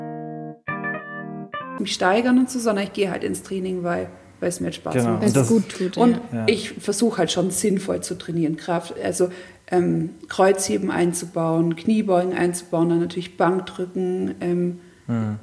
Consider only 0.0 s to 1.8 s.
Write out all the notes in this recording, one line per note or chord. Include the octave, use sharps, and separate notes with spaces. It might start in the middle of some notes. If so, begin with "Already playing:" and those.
Already playing: D#3 A#3
D#3 G3 A#3 D5
D5
D#5
D5
D5
F3 C4 C5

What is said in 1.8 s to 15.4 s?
mich steigern und so, sondern ich gehe halt ins Training, weil weil es mir Spaß genau. macht. Weil es gut tut. Und ja. ich versuche halt schon sinnvoll zu trainieren. Kraft, also ähm, Kreuzheben einzubauen, Kniebeugen einzubauen, dann natürlich Bankdrücken, ähm, mhm.